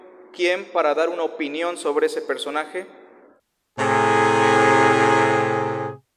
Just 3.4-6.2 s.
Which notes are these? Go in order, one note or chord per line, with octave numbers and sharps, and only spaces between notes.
A2 C3 G#4